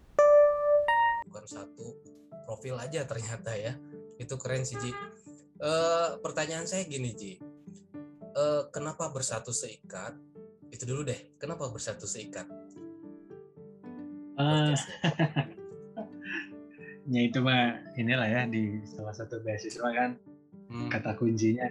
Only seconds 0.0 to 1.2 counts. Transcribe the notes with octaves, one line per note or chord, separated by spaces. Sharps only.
D5
A#5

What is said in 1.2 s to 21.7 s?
bukan satu profil aja ternyata ya. Itu keren sih Ji. Eh, pertanyaan saya gini Ji. Eh, kenapa bersatu seikat? Itu dulu deh kenapa bersatu seikat? Podcastnya? ya itu mah inilah ya di salah satu beasiswa kan. Hmm, kata kuncinya